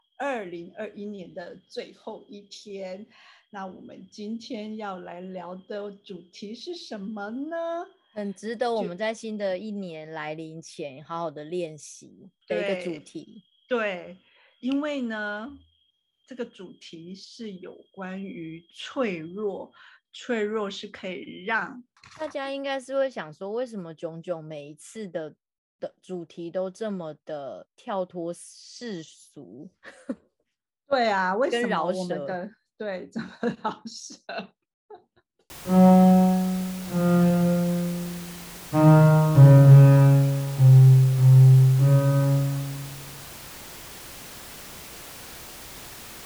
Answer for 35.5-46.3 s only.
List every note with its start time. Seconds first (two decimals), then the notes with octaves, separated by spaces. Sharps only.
35.68 F#3
36.90 F3
38.74 D#3
39.36 C#3
39.66 C#3
40.58 C3
41.18 C3
41.80 C#3